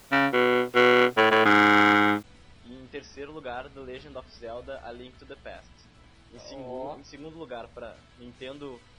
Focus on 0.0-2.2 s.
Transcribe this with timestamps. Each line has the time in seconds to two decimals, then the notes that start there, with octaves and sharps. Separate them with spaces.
0.12 C#3
0.33 B2
0.75 B2
1.17 A2
1.31 A2
1.46 G#2